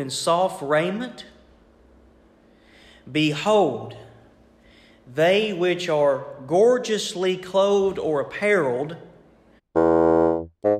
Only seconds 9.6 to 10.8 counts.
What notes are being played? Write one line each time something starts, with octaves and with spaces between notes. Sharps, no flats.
E2
G#2